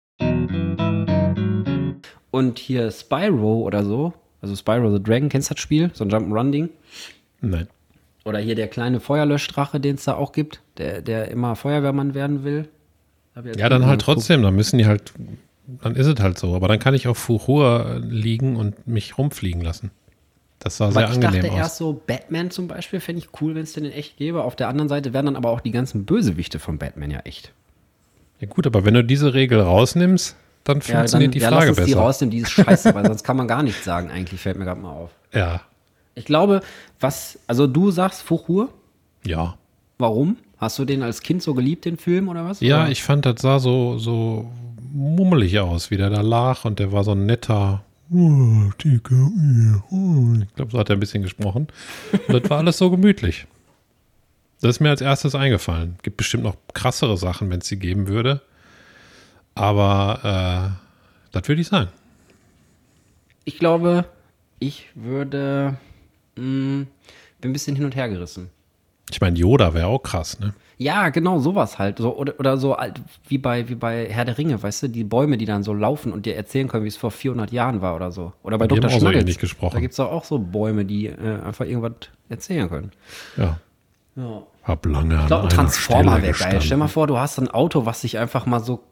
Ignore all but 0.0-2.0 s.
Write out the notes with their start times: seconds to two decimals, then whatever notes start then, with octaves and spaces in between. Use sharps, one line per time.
0.20 E2 B2 F#3 D#4
0.49 F#2 E3
0.79 G#2 E3 E4
1.08 F#2 C#3 E3 D#4
1.37 G#2 F#3
1.66 E2 C#3 F#3 C#4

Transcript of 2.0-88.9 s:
und hier Spyro oder so, also Spyro the Dragon, kennst du das Spiel? So ein Jump'n'Run-Ding. Nein. Oder hier der kleine Feuerlöschdrache, den es da auch gibt, der, der immer Feuerwehrmann werden will. Ja, dann halt geguckt. trotzdem, dann müssen die halt, dann ist es halt so. Aber dann kann ich auf Fuchur liegen und mich rumfliegen lassen. Das sah sehr Weil ich angenehm dachte aus. erst so, Batman zum Beispiel fände ich cool, wenn es den in echt gäbe. Auf der anderen Seite wären dann aber auch die ganzen Bösewichte von Batman ja echt. Ja gut, aber wenn du diese Regel rausnimmst, dann Ja, funktioniert dann, die ja, Frage lass uns die besser. rausnehmen, die ist scheiße, weil sonst kann man gar nichts sagen eigentlich, fällt mir gerade mal auf. Ja, Ich glaube, was, also du sagst Fuchur, ja. warum? Hast du den als Kind so geliebt, den Film oder was? Ja, oder? ich fand, das sah so, so mummelig aus, wie der da lag und der war so ein netter. "Oh, oh." Ich glaube, so hat er ein bisschen gesprochen. Und das war alles so gemütlich. Das ist mir als erstes eingefallen. Gibt bestimmt noch krassere Sachen, wenn es sie geben würde. Aber äh, das würde ich sagen. Ich glaube, ich würde, mh, bin ein bisschen hin und her gerissen. Ich meine, Yoda wäre auch krass, ne? Ja, genau, sowas halt. So, oder, oder so alt, wie bei, wie bei Herr der Ringe, weißt du, die Bäume, die dann so laufen und dir erzählen können, wie es vor 400 Jahren war oder so. Oder bei Dr. auch so ähnlich gesprochen. Da gibt es doch auch so Bäume, die äh, einfach irgendwas erzählen können. Ja. Ja. Hab lange an Ich glaube, ein Transformer wäre geil. Stell mal vor, du hast ein Auto, was sich einfach mal so